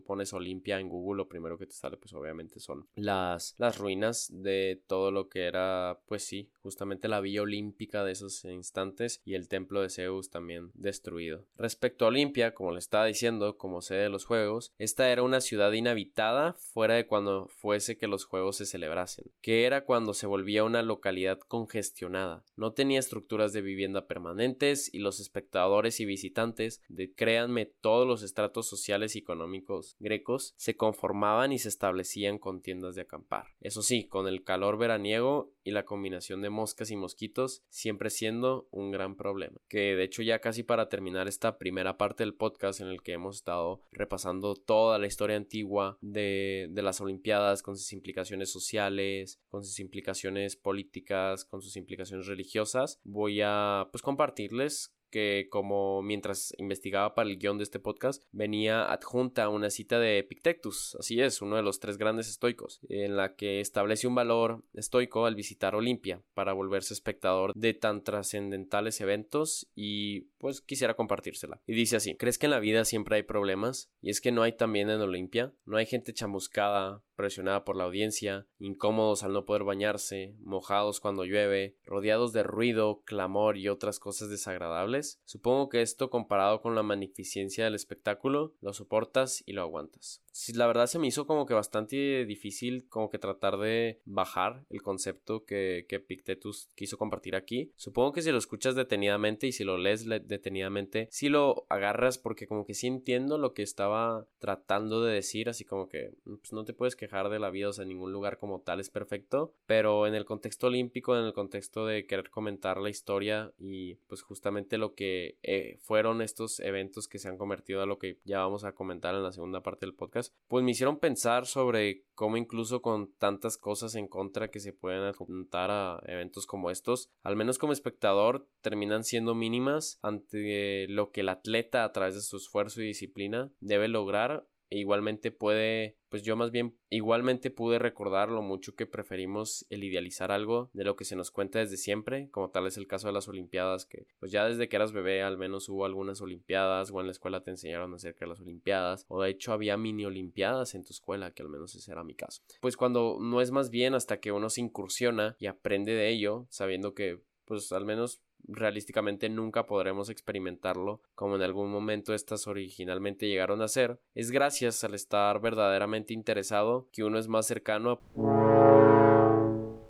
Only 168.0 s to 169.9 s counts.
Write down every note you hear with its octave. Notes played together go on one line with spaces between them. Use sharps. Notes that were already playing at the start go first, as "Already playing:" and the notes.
A2 C#3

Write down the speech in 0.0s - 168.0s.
pones Olimpia en Google lo primero que te sale pues obviamente son las las, ruinas de todo lo que era, pues sí, justamente la villa olímpica de esos instantes y el templo de Zeus también destruido. Respecto a Olimpia, como le estaba diciendo, como sede de los Juegos, esta era una ciudad inhabitada fuera de cuando fuese que los Juegos se celebrasen, que era cuando se volvía una localidad congestionada. No tenía estructuras de vivienda permanentes y los espectadores y visitantes de, créanme, todos los estratos sociales y económicos grecos se conformaban y se establecían con tiendas de acampar. Eso sí, con el calor veraniego y la combinación de moscas y mosquitos siempre siendo un gran problema. Que de hecho ya casi para terminar esta primera parte del podcast en el que hemos estado repasando toda la historia antigua de, de las Olimpiadas con sus implicaciones sociales, con sus implicaciones políticas, con sus implicaciones religiosas, voy a pues compartirles que como mientras investigaba para el guion de este podcast venía adjunta una cita de Epictetus, así es, uno de los tres grandes estoicos, en la que establece un valor estoico al visitar Olimpia para volverse espectador de tan trascendentales eventos y pues quisiera compartírsela. Y dice así, ¿crees que en la vida siempre hay problemas? Y es que no hay también en Olimpia, no hay gente chamuscada, presionada por la audiencia, incómodos al no poder bañarse, mojados cuando llueve, rodeados de ruido, clamor y otras cosas desagradables, supongo que esto comparado con la magnificencia del espectáculo, lo soportas y lo aguantas. La verdad se me hizo como que bastante difícil como que tratar de bajar el concepto que, que Pictetus quiso compartir aquí. Supongo que si lo escuchas detenidamente y si lo lees detenidamente, si lo agarras porque como que sí entiendo lo que estaba tratando de decir, así como que pues no te puedes quejar de la vida, o sea, ningún lugar como tal es perfecto, pero en el contexto olímpico, en el contexto de querer comentar la historia y pues justamente lo que eh, fueron estos eventos que se han convertido a lo que ya vamos a comentar en la segunda parte del podcast, pues me hicieron pensar sobre cómo incluso con tantas cosas en contra que se pueden apuntar a eventos como estos, al menos como espectador, terminan siendo mínimas ante lo que el atleta a través de su esfuerzo y disciplina debe lograr e igualmente puede, pues yo más bien igualmente pude recordar lo mucho que preferimos el idealizar algo de lo que se nos cuenta desde siempre, como tal es el caso de las Olimpiadas, que pues ya desde que eras bebé al menos hubo algunas Olimpiadas o en la escuela te enseñaron acerca de las Olimpiadas, o de hecho había mini Olimpiadas en tu escuela, que al menos ese era mi caso. Pues cuando no es más bien hasta que uno se incursiona y aprende de ello, sabiendo que pues al menos realísticamente nunca podremos experimentarlo como en algún momento estas originalmente llegaron a ser, es gracias al estar verdaderamente interesado que uno es más cercano a